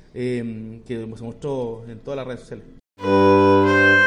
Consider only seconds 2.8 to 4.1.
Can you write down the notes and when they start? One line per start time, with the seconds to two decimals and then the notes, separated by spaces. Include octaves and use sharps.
3.00 G2 B4
3.66 C5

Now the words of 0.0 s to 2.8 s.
eh, que se mostró en todas las redes sociales.